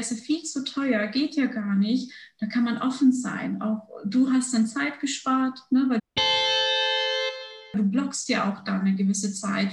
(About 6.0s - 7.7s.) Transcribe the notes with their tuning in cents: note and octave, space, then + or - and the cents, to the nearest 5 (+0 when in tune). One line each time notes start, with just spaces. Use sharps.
A4 -15 C5 +0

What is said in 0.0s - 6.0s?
ist ja viel zu teuer, geht ja gar nicht. Da kann man offen sein. Auch du hast dann Zeit gespart, ne, weil